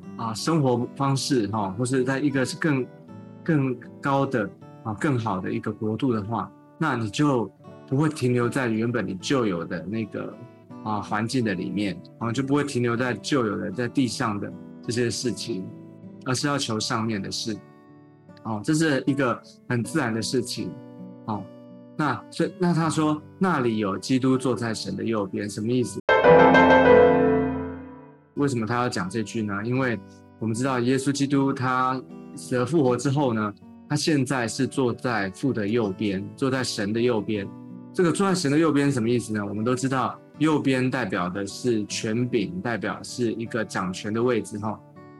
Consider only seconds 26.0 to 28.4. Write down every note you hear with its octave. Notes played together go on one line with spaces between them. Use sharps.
A4 C5
F2 E3 G3 B4 D5
A4 C5
A4 C5
A4 C5
F2 D3 A3 B4